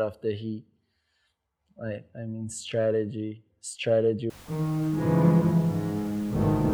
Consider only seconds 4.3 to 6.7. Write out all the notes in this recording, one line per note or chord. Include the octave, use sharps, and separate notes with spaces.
D#3
G2 C#3 E3 F3 G#3
G#2 G#3
G1 D2 G#2 B2 D#3 A3